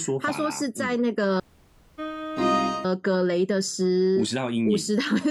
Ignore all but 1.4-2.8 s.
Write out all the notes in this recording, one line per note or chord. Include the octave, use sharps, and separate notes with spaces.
D#4
C2 G#3 F4 D#5 A#5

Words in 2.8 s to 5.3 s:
格雷的十五十道阴影，五十道